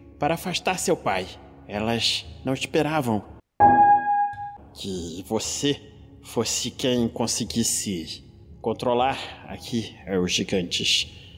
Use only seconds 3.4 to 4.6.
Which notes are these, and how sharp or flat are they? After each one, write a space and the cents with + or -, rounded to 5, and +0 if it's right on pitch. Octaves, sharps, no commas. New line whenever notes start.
G#5 -25